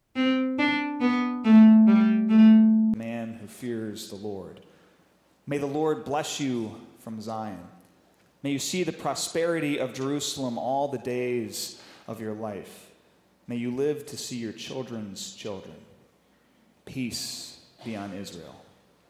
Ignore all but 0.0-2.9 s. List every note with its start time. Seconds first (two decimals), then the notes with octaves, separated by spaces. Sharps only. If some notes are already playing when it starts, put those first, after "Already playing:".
0.16 C4
0.58 D4
1.00 B3
1.44 A3
1.87 G3
2.29 A3